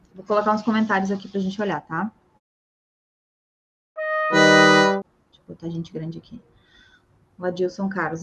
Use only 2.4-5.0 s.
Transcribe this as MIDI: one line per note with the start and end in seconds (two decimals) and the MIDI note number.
3.97 4.95 75
4.33 4.83 51
4.33 4.98 55
4.33 4.92 71